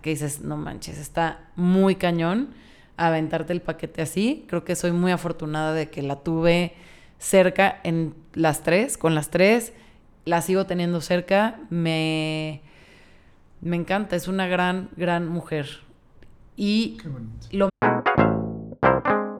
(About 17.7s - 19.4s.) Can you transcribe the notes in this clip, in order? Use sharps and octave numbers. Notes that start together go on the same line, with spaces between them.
B2 G#3 A3 D#4 E4 F#4
F#4 G#4 B4 C#5 F5 F#5
A1 F#3 C5 E5 F5
C2 F3 G3 E4 C5 A#5
G#3 C4 D4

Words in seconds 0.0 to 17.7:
que dices, no manches, está muy cañón aventarte el paquete así. Creo que soy muy afortunada de que la tuve cerca en las tres, con las tres. La sigo teniendo cerca. Me, me encanta, es una gran, gran mujer. Y lo